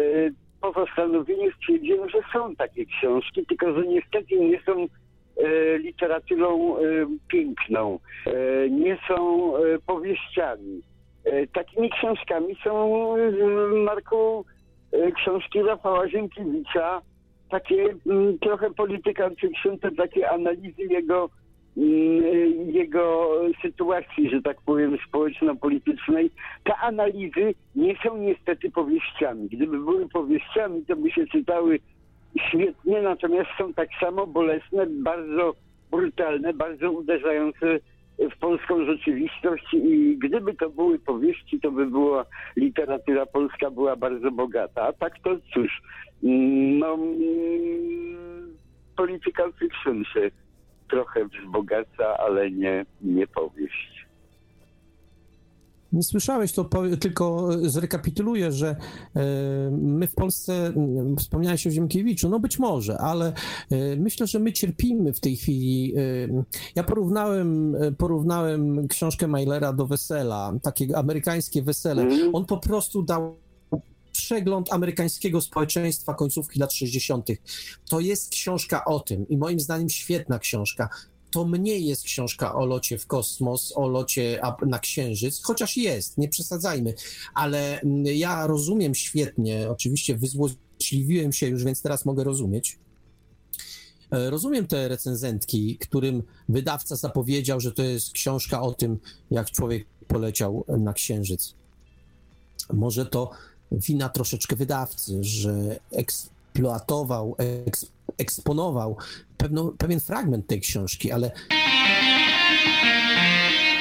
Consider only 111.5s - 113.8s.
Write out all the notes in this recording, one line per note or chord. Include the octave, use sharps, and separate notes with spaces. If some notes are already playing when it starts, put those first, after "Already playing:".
D#4
C4
G3
C4
D#4
D#4
F4
D#4
D#4
A#3
F3
D#4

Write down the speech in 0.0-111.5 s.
po zastanowieniu stwierdziłem, że są takie książki, tylko że niestety nie są literaturą piękną, nie są powieściami. E, takimi książkami są Marku e, książki Rafała Ziemkiewicza, takie m, mm, trochę to takie analizy jego Mm, jego sytuacji, że tak powiem, społeczno-politycznej, te analizy nie są niestety powieściami. Gdyby były powieściami, to by się czytały świetnie, natomiast są tak samo bolesne, bardzo brutalne, bardzo uderzające w polską rzeczywistość i gdyby to były powieści, to by była literatura polska była bardzo bogata. A tak to cóż, mm, no mm, political fiction się trochę wzbogaca, ale nie, nie powieść. Nie słyszałeś, to tylko zrekapituluję, że e, my w Polsce, wspomniałeś o Ziemkiewiczu, no być może, ale e, myślę, że my cierpimy w tej chwili. E, ja porównałem, porównałem książkę Mailera do Wesela, takie amerykańskie wesele. Mm. On po prostu dał przegląd amerykańskiego społeczeństwa końcówki lat 60. To jest książka o tym i moim zdaniem świetna książka. To mniej jest książka o locie w kosmos, o locie na Księżyc, chociaż jest, nie przesadzajmy, ale mm, ja rozumiem świetnie, oczywiście wyzłośliwiłem się już, więc teraz mogę rozumieć. E, rozumiem te recenzentki, którym wydawca zapowiedział, że to jest książka o tym, jak człowiek poleciał na Księżyc. Może to wina troszeczkę wydawcy, że eksploatował, eks, eksponował pewną, pewien fragment tej książki, ale